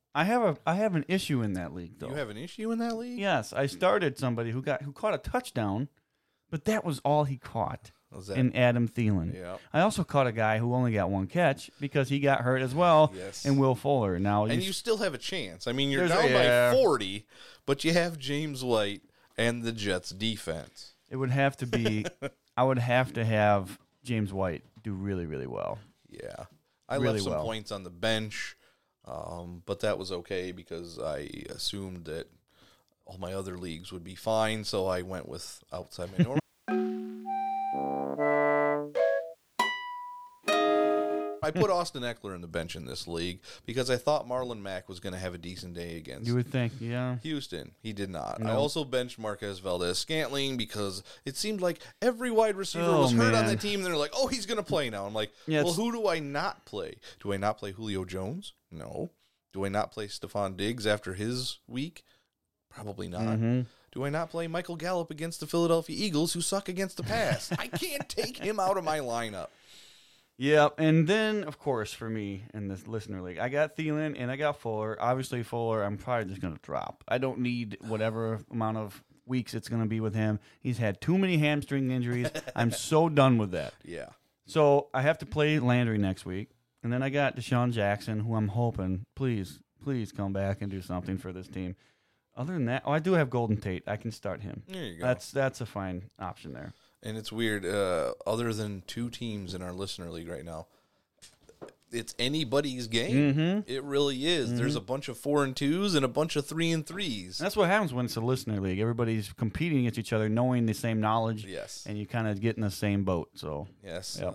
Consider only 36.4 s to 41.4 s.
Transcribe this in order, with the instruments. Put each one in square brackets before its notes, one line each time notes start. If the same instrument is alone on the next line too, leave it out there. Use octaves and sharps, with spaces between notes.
[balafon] A3 F#4
[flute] G5
[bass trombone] C#2
[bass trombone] D3 [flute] E5
[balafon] B4 D5 E5 [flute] C#5
[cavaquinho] B5
[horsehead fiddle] D#4 G#4 [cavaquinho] D#5 F5